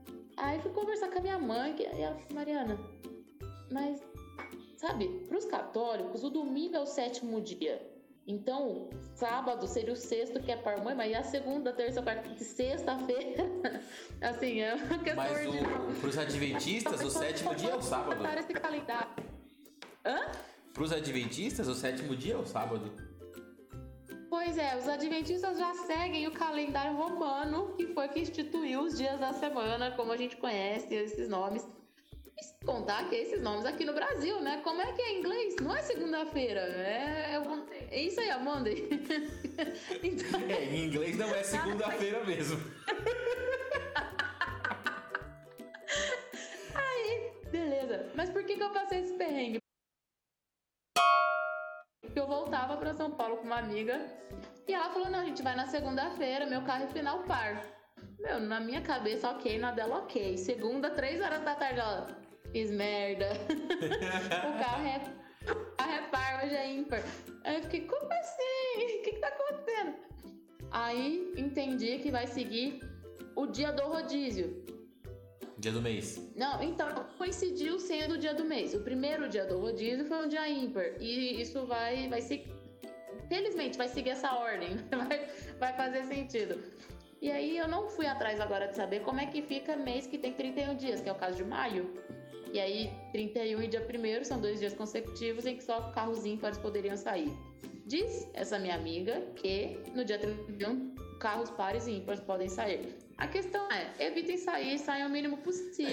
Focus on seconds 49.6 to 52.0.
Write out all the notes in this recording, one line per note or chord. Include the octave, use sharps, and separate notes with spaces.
D#5 F5 C#6